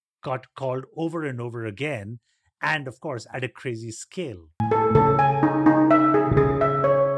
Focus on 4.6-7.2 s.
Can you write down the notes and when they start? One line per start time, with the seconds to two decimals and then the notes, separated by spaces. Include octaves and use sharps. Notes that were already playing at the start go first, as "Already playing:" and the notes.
Already playing: A2 G#5
4.71 A4
4.95 C#3 A4
5.19 G#5
5.43 D#4
5.66 D#4
5.91 E5
6.14 G#4
6.31 B2
6.37 C#3 G#4
6.61 E5
6.84 C#5